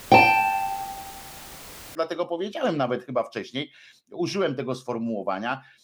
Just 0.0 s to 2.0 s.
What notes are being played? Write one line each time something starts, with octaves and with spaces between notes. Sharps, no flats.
G5 A5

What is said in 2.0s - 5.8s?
dlatego powiedziałem nawet chyba wcześniej, użyłem tego sformułowania,